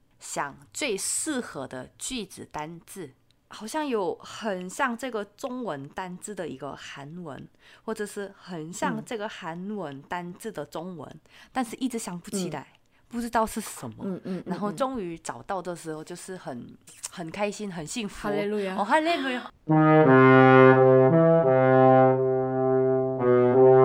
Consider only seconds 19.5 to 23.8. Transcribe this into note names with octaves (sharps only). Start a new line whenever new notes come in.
D#3
C3
C3
E3
C3
C3
B2
C3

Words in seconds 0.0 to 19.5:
想最适合的句子单字。好像有很像这个中文单字的一个韩文，或者是很像这个韩文单字的中文，但是一直想不起来，不不知道是什么。嗯嗯，然后终于找到的时候，就是很很开心、很幸福。哈利路亚哦，哈利路亚！